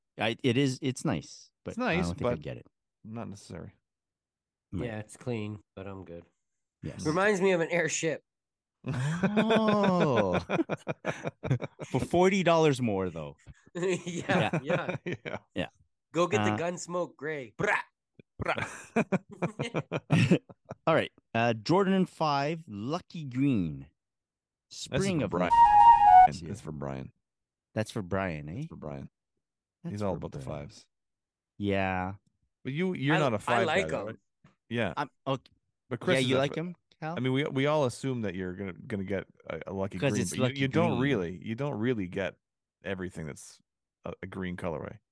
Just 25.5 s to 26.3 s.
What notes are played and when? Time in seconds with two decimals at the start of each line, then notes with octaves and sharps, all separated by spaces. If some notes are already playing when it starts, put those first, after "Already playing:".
25.51 A#5
25.64 G#5
25.79 A#5
25.92 G#5
26.06 F#5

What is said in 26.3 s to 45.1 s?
next year. That's for Brian. that's for brian eh That's for Brian. That's He's all about the fives. Yeah. But you, you're I- not a five. like guy, 'em. right? Yeah, I'm okay. but Chris, yeah, you like him, Cal? I mean, we we all assume that you're gonna gonna get a, a lucky green, it's but you- lucky you, don't really, you don't really get everything that's a, a green colorway.